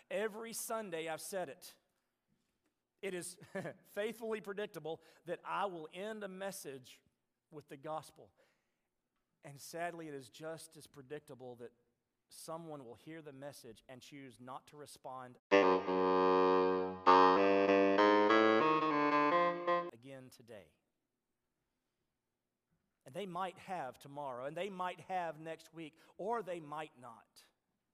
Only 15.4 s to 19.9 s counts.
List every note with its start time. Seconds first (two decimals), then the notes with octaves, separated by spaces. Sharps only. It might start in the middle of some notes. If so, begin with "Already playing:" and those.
15.51 G2
15.63 F#2
15.87 F#2
17.06 F#2
17.37 G2
17.68 G2
17.98 G#2
18.29 A2
18.60 D#3
18.81 D#3
18.91 D3
19.11 D3
19.31 F3
19.68 F3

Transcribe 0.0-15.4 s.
Every Sunday I've said it. It is faithfully predictable that I will end a message with the gospel. And sadly, it is just as predictable that someone will hear the message and choose not to respond